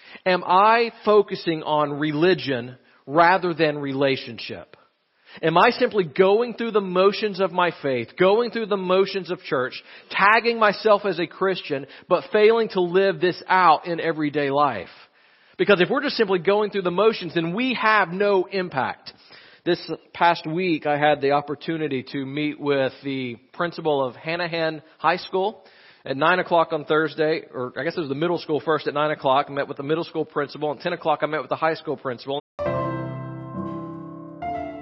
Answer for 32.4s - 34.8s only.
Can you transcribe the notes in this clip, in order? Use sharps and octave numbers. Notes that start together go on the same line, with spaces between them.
D5
C2 C3 E3 C5 E5
G2 E3
D2 D3 F5
E5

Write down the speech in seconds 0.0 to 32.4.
Am I focusing on religion rather than relationship? Am I simply going through the motions of my faith, going through the motions of church, tagging myself as a Christian, but failing to live this out in everyday life? Because if we're just simply going through the motions, then we have no impact. This past week, I had the opportunity to meet with the principal of Hanahan High School at 9 o'clock on Thursday, or I guess it was the middle school first at 9 o'clock. I met with the middle school principal. and 10 o'clock, I met with the high school principal.